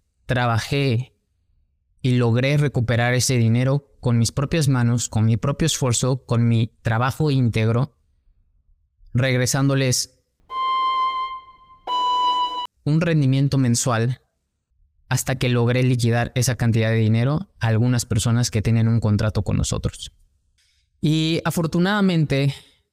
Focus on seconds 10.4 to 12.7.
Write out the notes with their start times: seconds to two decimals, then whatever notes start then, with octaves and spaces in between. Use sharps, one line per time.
10.53 C6
11.89 B5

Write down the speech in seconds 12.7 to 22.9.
un rendimiento mensual hasta que logré liquidar esa cantidad de dinero a algunas personas que tienen un contrato con nosotros. Y afortunadamente,